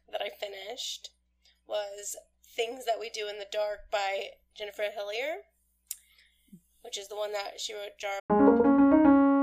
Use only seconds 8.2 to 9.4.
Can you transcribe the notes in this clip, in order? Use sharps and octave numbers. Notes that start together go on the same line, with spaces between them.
G#3
C#4
A#3
A#3
C#4
C#4
D#4
C#4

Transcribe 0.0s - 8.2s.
that I finished was Things That We Do in the Dark by Jennifer Hillier, which is the one that she wrote Jar